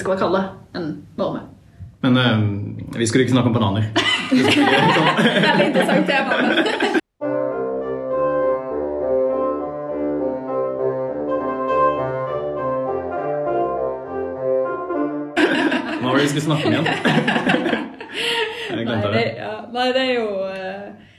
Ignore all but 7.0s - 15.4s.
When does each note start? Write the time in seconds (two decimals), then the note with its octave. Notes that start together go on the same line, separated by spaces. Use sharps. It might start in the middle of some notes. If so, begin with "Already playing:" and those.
7.21 C3 D4
7.51 C2 F4
7.81 C3 D5
8.10 D2 C5
8.40 C3
8.70 D2
8.99 C3
9.29 D2 C4
9.59 D3
9.88 D2 D4
10.18 C3
10.48 C2 C4
10.78 C3
11.08 D2
11.28 C5
11.38 C3
11.47 C5
11.67 D2 C5
11.97 C3
12.27 D2 D5
12.56 C3 C5
12.86 F2 G4
13.11 F4
13.16 D3 G4
13.46 C2 F4
13.75 C3
14.05 F2 G4
14.35 C3
14.65 D2 F4
14.89 F4
14.94 D3 D4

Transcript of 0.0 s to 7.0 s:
skal være kalde enn varme. Men eh, vi skulle ikke snakke om bananer. Veldig interessant tema.